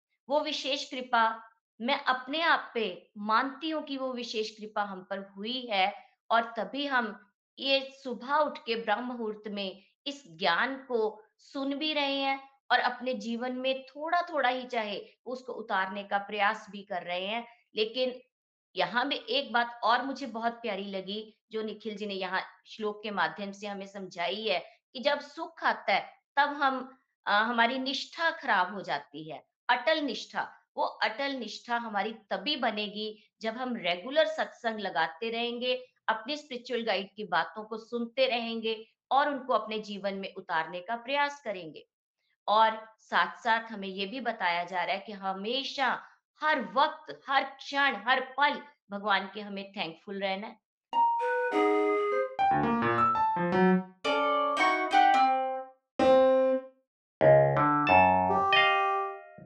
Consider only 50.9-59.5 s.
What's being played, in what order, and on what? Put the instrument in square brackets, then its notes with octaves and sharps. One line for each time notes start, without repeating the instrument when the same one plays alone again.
[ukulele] A#5
[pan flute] B4
[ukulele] D#4 D#5 F#5 [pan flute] G#4
[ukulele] C5
[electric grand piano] G5
D2
A#3
A#2
E6
A5
F3
F#3
[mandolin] C#4 A4 D5
D#4 E4 F#4 C#6
D#4 G4 F#5
C4
[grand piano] C4
[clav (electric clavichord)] C#2
D3
F#2 A5
[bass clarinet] G4
[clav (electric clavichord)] D#5 F5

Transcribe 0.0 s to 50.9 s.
वो विशेष कृपा मैं अपने आप पे मानती हूँ कि वो विशेष कृपा हम पर हुई है, और तभी हम ये सुबह उठ के ब्रह्म मुहूर्त में इस ज्ञान को सुन भी रहे हैं और अपने जीवन में थोड़ा थोड़ा ही चाहे उसको उतारने का प्रयास भी कर रहे हैं। लेकिन यहाँ में एक बात और मुझे बहुत प्यारी लगी जो निखिल जी ने यहाँ श्लोक के माध्यम से हमें समझाई है कि जब सुख आता है तब हम आ, हमारी निष्ठा खराब हो जाती है अटल निष्ठा। वो अटल निष्ठा हमारी तभी बनेगी जब हम रेगुलर सत्संग लगाते रहेंगे अपने स्पिरिचुअल गाइड की बातों को सुनते रहेंगे और उनको अपने जीवन में उतारने का प्रयास करेंगे। और साथ साथ हमें ये भी बताया जा रहा है कि हमेशा हर वक्त, हर क्षण, हर पल भगवान के हमें थैंकफुल रहना है।